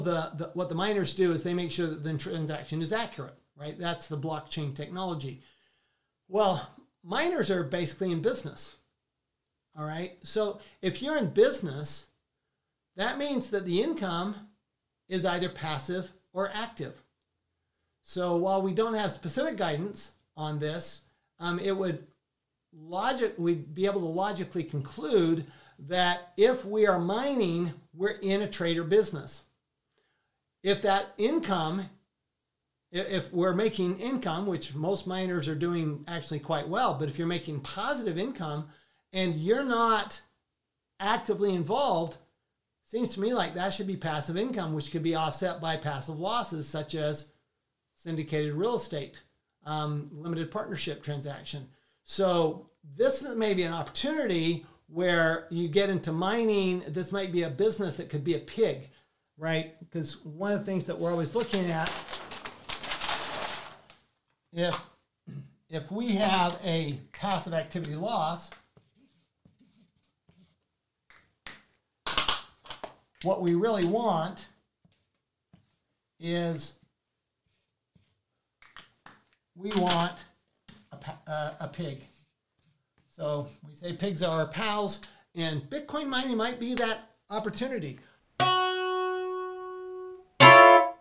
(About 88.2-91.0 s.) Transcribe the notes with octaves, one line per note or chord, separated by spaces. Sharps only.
F#4
E4 F4 A4 C#5